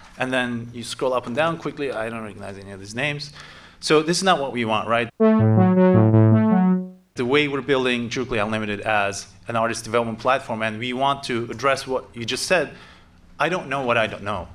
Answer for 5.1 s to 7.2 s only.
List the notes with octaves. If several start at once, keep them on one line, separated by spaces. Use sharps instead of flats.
A3
A2
F#3
F#3
A2
A2
A3
F#3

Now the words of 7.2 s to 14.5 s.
The way we're building Jukely Unlimited as an artist development platform, and we want to address what you just said. I don't know what I don't know.